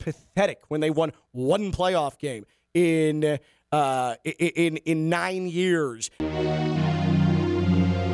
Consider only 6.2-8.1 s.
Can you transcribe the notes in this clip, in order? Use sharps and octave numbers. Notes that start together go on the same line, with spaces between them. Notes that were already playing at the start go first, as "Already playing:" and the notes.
Already playing: D#2 D#3
F#4
F#2 D#3 F4
F#2 F3